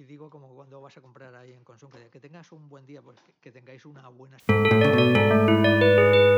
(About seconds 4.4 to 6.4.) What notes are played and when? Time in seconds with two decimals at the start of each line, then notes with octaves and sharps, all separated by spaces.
4.49 G#2 A4
4.65 A4
4.71 A2
4.81 C#3 D5
4.93 B2
4.98 D5
5.15 G#2 A4
5.31 A3
5.48 E4
5.64 D5
5.81 B4
5.98 G#4
6.13 B4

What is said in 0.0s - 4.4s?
digo como cuando vas a comprar ahí en Consum, que, que tengas un buen día, pues que, tengáis una buena